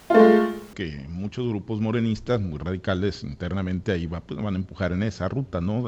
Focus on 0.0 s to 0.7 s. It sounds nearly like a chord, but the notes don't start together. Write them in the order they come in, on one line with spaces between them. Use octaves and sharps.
F4 A3 G#3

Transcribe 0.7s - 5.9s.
Que muchos grupos morenistas muy radicales internamente ahí va, pues, van a empujar en esa ruta, ¿no?